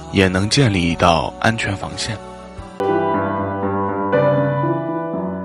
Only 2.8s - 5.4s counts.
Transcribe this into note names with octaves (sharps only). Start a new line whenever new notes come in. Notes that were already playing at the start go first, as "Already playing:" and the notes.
Already playing: G2 G4 B4
E3
G2
G2
G2
G2
C#3 B4 D5
C#3
E3
E3
F#2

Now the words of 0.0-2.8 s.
也能建立一道安全防线。